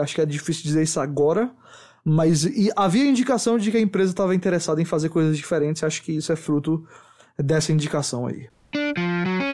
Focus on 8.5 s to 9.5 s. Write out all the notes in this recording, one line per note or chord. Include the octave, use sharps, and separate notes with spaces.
D4
F3
F#3
C#4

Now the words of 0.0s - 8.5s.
Acho que é difícil dizer isso agora. Mas havia indicação de que a empresa estava interessada em fazer coisas diferentes. Acho que isso é fruto dessa indicação aí.